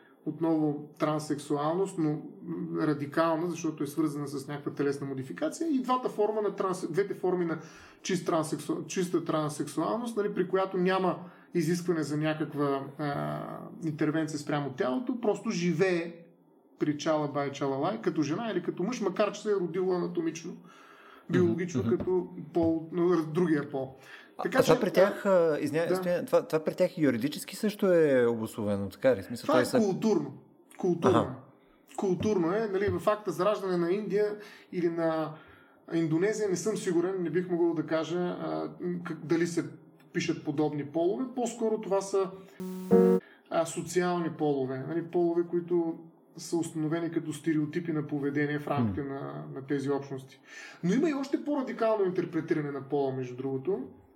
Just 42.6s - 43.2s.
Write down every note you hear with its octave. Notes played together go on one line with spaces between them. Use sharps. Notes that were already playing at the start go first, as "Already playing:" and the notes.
Already playing: F#3
F#3 A#3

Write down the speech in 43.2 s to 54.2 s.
а, социални полове. Нали, полове, които са установени като стереотипи на поведение в рамките mm. на, на тези общности. Но има и още по-радикално интерпретиране на пола, между другото.